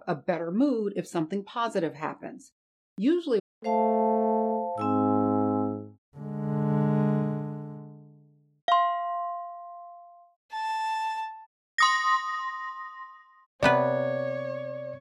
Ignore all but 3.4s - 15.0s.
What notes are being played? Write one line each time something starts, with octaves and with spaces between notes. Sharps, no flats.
A3 C5 F5 A5
G#2 C4 G#5 E6
D3 G#3
F5 C6
A5
C6 D#6 A#6
C3 B3 B4 C#5 D5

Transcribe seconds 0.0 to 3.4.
a better mood if something positive happens. Usually